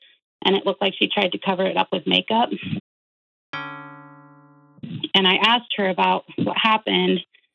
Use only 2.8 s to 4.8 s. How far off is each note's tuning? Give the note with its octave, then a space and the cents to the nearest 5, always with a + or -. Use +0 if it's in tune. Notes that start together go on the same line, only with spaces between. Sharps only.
D3 -10 C#4 -5 G5 +0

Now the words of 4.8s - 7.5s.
And I asked her about what happened,